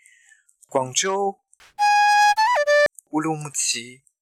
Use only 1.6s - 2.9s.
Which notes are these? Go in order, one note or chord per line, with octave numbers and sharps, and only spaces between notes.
G#5
A5
B5
D5
D5